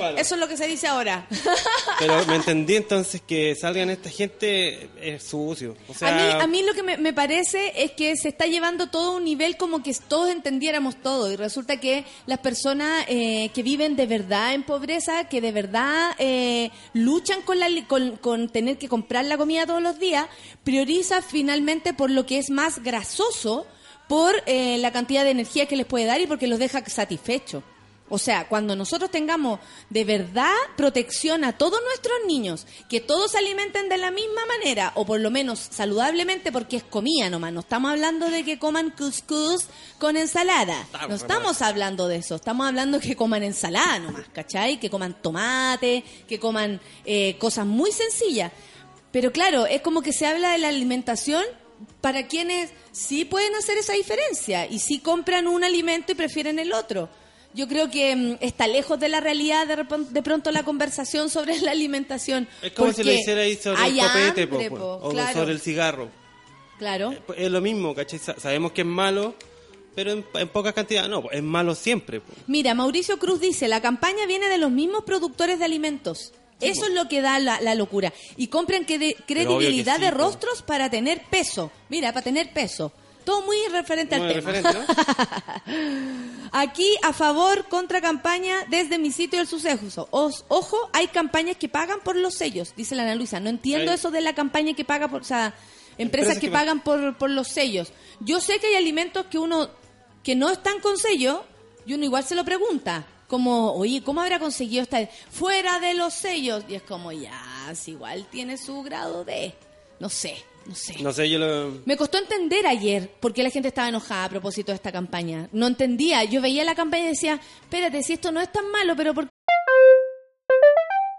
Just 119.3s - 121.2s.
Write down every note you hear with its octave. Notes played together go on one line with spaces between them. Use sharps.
F5
C5
C5
D5
E5
G5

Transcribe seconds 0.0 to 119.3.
Claro. Eso es lo que se dice ahora. Pero me entendí entonces que salgan esta gente es sucio. O sea, a, mí, a mí lo que me, me parece es que se está llevando todo a un nivel como que todos entendiéramos todo y resulta que las personas eh, que viven de verdad en pobreza, que de verdad eh, luchan con, la, con, con tener que comprar la comida todos los días, prioriza finalmente por lo que es más grasoso, por eh, la cantidad de energía que les puede dar y porque los deja satisfechos. O sea, cuando nosotros tengamos de verdad protección a todos nuestros niños, que todos se alimenten de la misma manera, o por lo menos saludablemente porque es comida nomás, no estamos hablando de que coman cuscús con ensalada, no estamos hablando de eso, estamos hablando que coman ensalada nomás, ¿cachai? Que coman tomate, que coman eh, cosas muy sencillas. Pero claro, es como que se habla de la alimentación para quienes sí pueden hacer esa diferencia y sí compran un alimento y prefieren el otro. Yo creo que mm, está lejos de la realidad de, de pronto la conversación sobre la alimentación. es como si lo hiciera ahí sobre el copete hambre, po, po, o claro, sobre el cigarro. Claro. Pues Es lo mismo, ¿cachai? Sa- Sabemos que es malo, pero en, en pocas cantidades. No, es malo siempre. po. Mira, Mauricio Cruz dice, la campaña viene de los mismos productores de alimentos. Eso es lo que da la, la locura. Y compran que de- que credibilidad sí, de rostros para tener peso. Mira, para tener peso. Todo muy referente Muy al tema. referente, ¿no? Aquí a favor, contra campaña desde mi sitio del suceso. Os- ojo, hay campañas que pagan por los sellos, dice la Ana Luisa. No entiendo Hay- eso de la campaña que paga por, o sea, empresas Empresas que que pagan por, por los sellos. Yo sé que hay alimentos que uno, que no están con sello, y uno igual se lo pregunta. Como, oye, ¿cómo habrá conseguido esta? Fuera de los sellos. Y es como, ya, si igual tiene su grado de, no sé, no sé. No sé, yo lo... Me costó entender ayer por qué la gente estaba enojada a propósito de esta campaña. No entendía. Yo veía la campaña y decía, espérate, si esto no es tan malo, pero ¿por